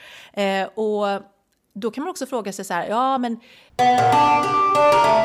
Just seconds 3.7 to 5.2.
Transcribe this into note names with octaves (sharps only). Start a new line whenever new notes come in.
B3
A#2
D4
G4
D4
A#4
A3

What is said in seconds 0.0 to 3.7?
Eh, och då kan man också fråga sig så här, ja men